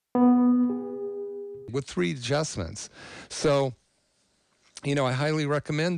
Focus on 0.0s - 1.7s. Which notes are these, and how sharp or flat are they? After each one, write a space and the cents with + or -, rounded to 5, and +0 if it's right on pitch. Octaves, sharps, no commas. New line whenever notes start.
B3 +0
G#4 -45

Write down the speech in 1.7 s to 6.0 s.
with three adjustments. So, you know, I highly recommend